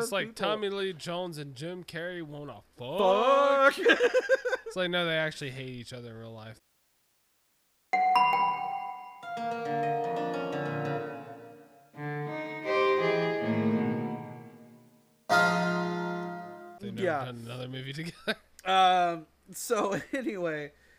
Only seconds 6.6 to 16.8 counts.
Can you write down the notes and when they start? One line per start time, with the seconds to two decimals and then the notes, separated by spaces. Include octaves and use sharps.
7.93 F#5
8.16 B5
8.33 G5
9.23 F5
9.37 A#3
9.51 A#3
9.65 D3
9.83 D#5
10.04 F2
10.16 D4
10.33 C#4
10.52 D3
10.65 A#2
10.85 C#3
11.95 D3
12.29 D#4
12.64 G4 C5 D#5
13.00 E3 G#4
13.37 A2 D#3 A#3
13.76 B2
15.30 G#2 F3 D#4 F4 F5 D#6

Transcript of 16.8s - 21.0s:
They've never Yeah. done another movie together. Um. So anyway,